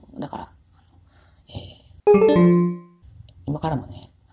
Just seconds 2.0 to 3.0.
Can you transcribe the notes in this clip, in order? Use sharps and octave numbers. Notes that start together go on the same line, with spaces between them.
G#4
G3
A4
D4
F3